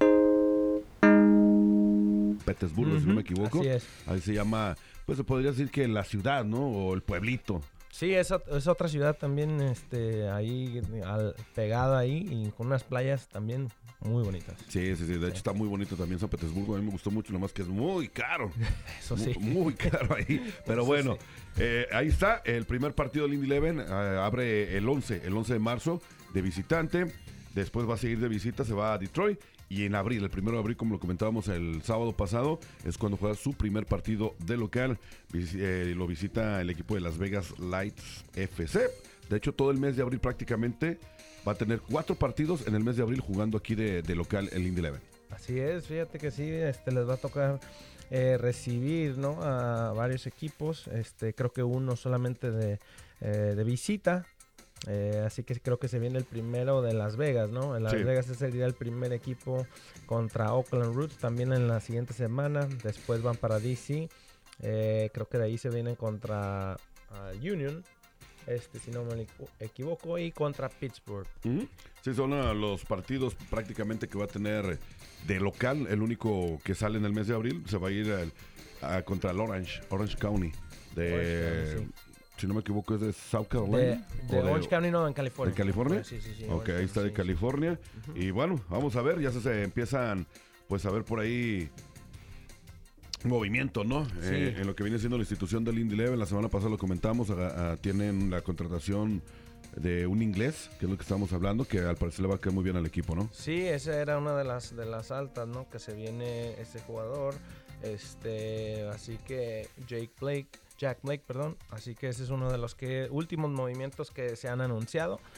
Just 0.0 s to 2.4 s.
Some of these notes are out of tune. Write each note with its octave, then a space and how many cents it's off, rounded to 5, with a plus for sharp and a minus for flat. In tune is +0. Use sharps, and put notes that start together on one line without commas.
D#4 +0 G#4 +10 C5 +0
G#3 -10 D#4 +0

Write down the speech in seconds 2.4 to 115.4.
Petersburgo, si no me equivoco. Así es. Ahí se llama, pues se podría decir que la ciudad, ¿no? O el pueblito. Sí, es, es, otra ciudad también, este, ahí al, pegada ahí y con unas playas también muy bonitas. Sí, sí, sí. De hecho está muy bonito también San Petersburgo. A mí me gustó mucho, nomás que es muy caro. Eso sí. Muy, caro ahí. Pero bueno, eh, ahí está. El primer partido del Indy Eleven eh, abre el 11, el 11 de marzo de visitante. Después va a seguir de visita, se va a Detroit. Y en abril, el primero de abril, como lo comentábamos el sábado pasado, es cuando juega su primer partido de local. Eh, lo visita el equipo de Las Vegas Lights FC. De hecho, todo el mes de abril prácticamente va a tener cuatro partidos en el mes de abril jugando aquí de, local el Indy Eleven. Así es, fíjate que sí, este les va a tocar eh, recibir ¿no? a varios equipos. Este, creo que uno solamente de, eh, de visita eh, así que creo que se viene el primero de Las Vegas, ¿no? En Las Vegas ese sería el primer equipo contra Oakland Roots también en la siguiente semana. Después van para DC. Eh, creo que de ahí se vienen contra ah, Union. Este, si no me equivoco, y contra Pittsburgh. Sí, son ah, los partidos prácticamente que va a tener de local. El único que sale en el mes de abril se va a ir contra el Orange, Orange County de, si no me equivoco, es de South Carolina. De, Orange County, no, en California. ¿De California? Sí, sí, sí. Ok, ahí está de California. Y bueno, vamos a ver, ya se, empiezan pues a ver por ahí movimiento, ¿no? Eh, en lo que viene siendo la institución del Indy Eleven. La semana pasada lo comentamos, tienen la contratación de un inglés, que es lo que estamos hablando, que al parecer le va a quedar muy bien al equipo, ¿no? Sí, esa era una de las de las altas, ¿no? Que se viene ese jugador. Este, así que Jake Blake Jack Blake, perdón. Así que ese es uno de los que, últimos movimientos que se han anunciado.